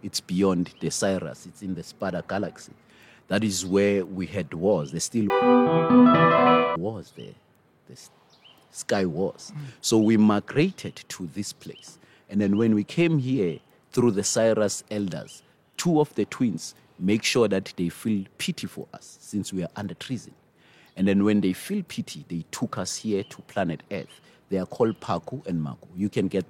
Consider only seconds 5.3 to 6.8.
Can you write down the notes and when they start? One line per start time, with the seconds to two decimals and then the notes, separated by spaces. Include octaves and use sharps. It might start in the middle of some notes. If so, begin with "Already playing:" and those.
Already playing: G4 B4
5.42 B3
5.66 E3
5.90 B3
6.06 E5
6.14 E3 B4 D5
6.31 C5 E5
6.38 B3
6.46 B4 D5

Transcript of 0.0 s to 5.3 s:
it's beyond the Sirius, it's in the Spada galaxy. That is where we had wars. There still